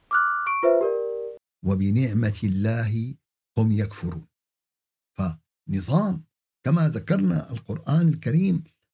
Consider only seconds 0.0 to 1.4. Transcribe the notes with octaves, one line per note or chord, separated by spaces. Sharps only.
D6 F6 F#6
C#6 D7
F4 B4 C5 E5
G4 A#4 D5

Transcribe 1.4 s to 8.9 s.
وبنعمة الله هم يكفرون. فنظام كما ذكرنا القرآن الكريم